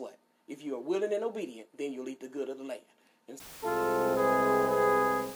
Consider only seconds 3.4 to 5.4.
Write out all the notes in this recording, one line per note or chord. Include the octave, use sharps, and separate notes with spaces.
C2 C3 G#3 C4 F4 A4
G#4 B4
G#4 B4